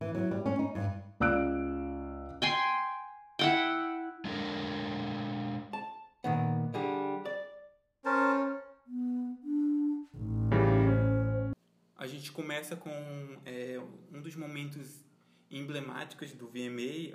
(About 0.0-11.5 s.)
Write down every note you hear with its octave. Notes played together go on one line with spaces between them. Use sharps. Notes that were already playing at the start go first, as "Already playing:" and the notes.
E3
F#3
G3
C#4
D#4
G2
C#2 D5 F5 E6 F#6 D7
G5 G#5 C6
E4 F#5 G5
G#3 D4 A4 A#4
A5
A#2 D#3 B3
D3 G3 G#4
D5
C#4 A#4 C5 A5
B3
D4
A1 D#4
C#3 E3 G3
C#4 C5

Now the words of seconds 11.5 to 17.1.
A gente começa com é, um dos momentos emblemáticos do VMA.